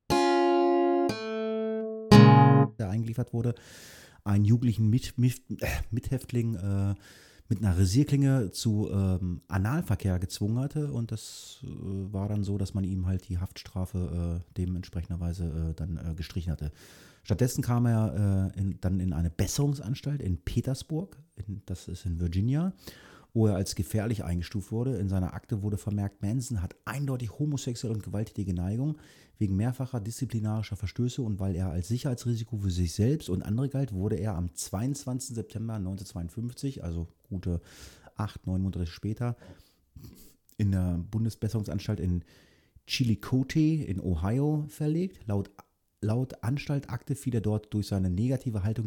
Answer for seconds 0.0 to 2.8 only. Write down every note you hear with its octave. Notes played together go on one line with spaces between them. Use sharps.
C#4 F4
A3
A#2 C#3 G#3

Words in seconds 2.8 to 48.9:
er eingeliefert wurde, einen jugendlichen Mit, Mit, äh, Mithäftling äh, mit einer Rasierklinge zu ähm, Analverkehr gezwungen hatte. Und das äh, war dann so, dass man ihm halt die Haftstrafe äh, dementsprechenderweise äh, dann äh, gestrichen hatte. Stattdessen kam er äh, in, dann in eine Besserungsanstalt in Petersburg, in, das ist in Virginia, wo er als gefährlich eingestuft wurde. In seiner Akte wurde vermerkt, Manson hat eindeutig homosexuelle und gewalttätige Neigung. Wegen mehrfacher disziplinarischer Verstöße und weil er als Sicherheitsrisiko für sich selbst und andere galt, wurde er am 22. September 1952, also gute acht, neun Monate später, in der Bundesbesserungsanstalt in Chillicothe in Ohio verlegt. Laut, laut Anstaltakte fiel er dort durch seine negative Haltung